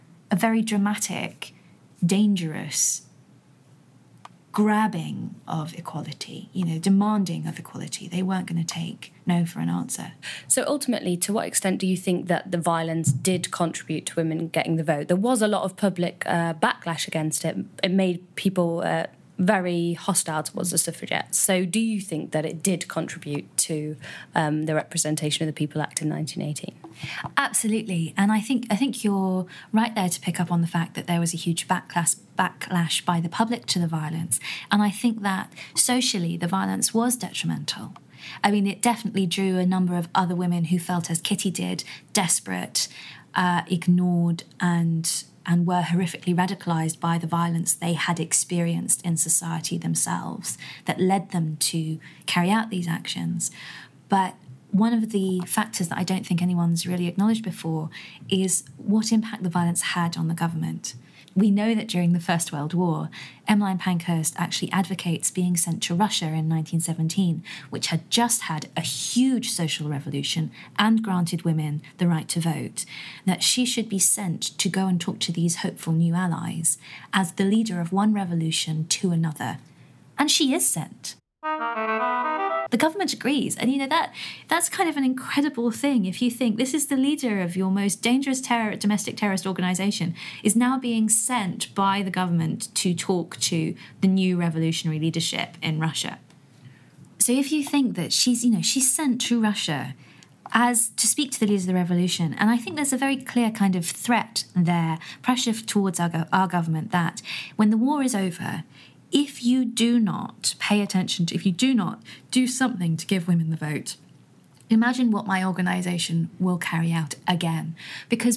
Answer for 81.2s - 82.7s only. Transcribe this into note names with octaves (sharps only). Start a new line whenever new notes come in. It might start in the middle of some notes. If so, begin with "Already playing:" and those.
D#4
A#3
A3
A3
B3
D#4
G4
E5